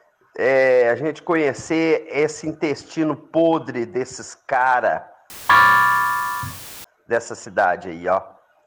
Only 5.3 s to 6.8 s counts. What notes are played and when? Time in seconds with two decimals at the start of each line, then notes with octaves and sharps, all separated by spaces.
5.49 B5 C#6 D6 F6 G#6 A6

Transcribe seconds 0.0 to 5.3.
é, a gente conhecer esse intestino podre desses cara